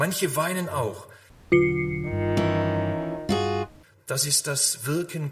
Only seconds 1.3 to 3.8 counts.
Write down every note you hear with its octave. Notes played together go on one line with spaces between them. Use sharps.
E1 D3 F#3 F4 C7 C#7
G1 G2 D#3
E3 C#4
G2 F4 F#4 G#4